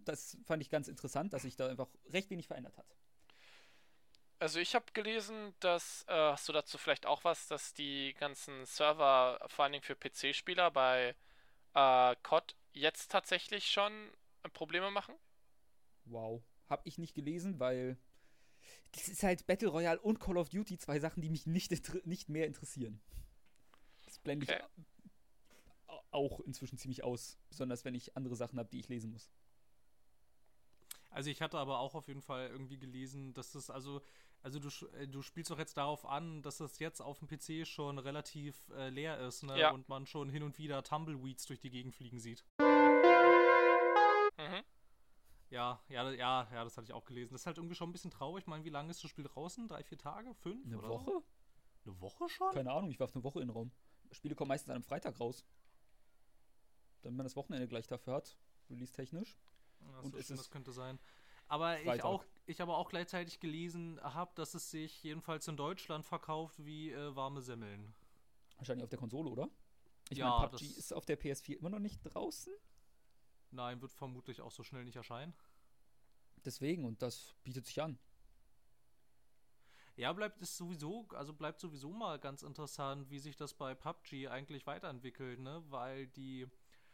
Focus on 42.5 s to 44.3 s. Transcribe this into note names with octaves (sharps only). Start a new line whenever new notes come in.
D4 B4 C5 D#5
F4
G#4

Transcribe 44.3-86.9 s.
Mhm. Ja, ja, ja, ja, das hatte ich auch gelesen. Das ist halt irgendwie schon ein bisschen traurig. Ich meine, wie lange ist das Spiel draußen? Drei, vier Tage? Fünf? Eine Woche? So? Eine Woche schon? Keine Ahnung, ich warf eine Woche in den Raum. Spiele kommen meistens an einem Freitag raus. Damit man das Wochenende gleich dafür hat, release-technisch. Ja, Und so ist schön, es das könnte sein. Aber ich Freitag. auch, ich aber auch gleichzeitig gelesen habe, dass es sich jedenfalls in Deutschland verkauft wie äh, warme Semmeln. Wahrscheinlich auf der Konsole, oder? Ich Ja, meine, PUBG das- ist auf der PS4 immer noch nicht draußen. Nein, wird vermutlich auch so schnell nicht erscheinen. Deswegen, und das bietet sich an. Ja, bleibt es sowieso, also bleibt sowieso mal ganz interessant, wie sich das bei PUBG eigentlich weiterentwickelt, ne? Weil die